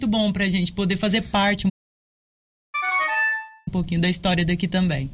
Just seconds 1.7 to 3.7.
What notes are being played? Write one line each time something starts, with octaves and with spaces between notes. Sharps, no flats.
D6
F#5
C#6
D#5
A5